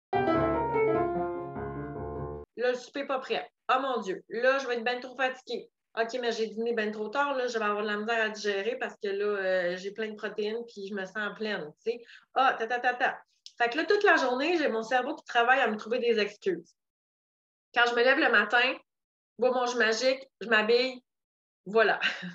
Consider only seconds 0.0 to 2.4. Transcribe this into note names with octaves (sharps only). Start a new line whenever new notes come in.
E1 G4
E4
D2
E4
C#3 A#4
A#4
C#3 A4
E4
C#2 F4
F3
C#3
C#2
D3
D2
D2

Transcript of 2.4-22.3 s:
Là, le souper pas prêt. Oh mon Dieu, là, je vais être bien trop fatiguée. OK, mais j'ai dîné bien trop tard, là, je vais avoir de la misère à digérer parce que là, euh, j'ai plein de protéines puis je me sens pleine, tu sais. Ah, ta, ta, ta, ta. Fait que là, toute la journée, j'ai mon cerveau qui travaille à me trouver des excuses. Quand je me lève le matin, bois mon jus magique, je m'habille, voilà.